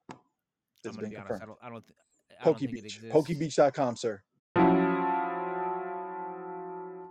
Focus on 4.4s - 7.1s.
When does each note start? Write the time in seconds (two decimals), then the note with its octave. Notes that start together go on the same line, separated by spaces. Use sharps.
4.56 F3 F#3 C#4 E4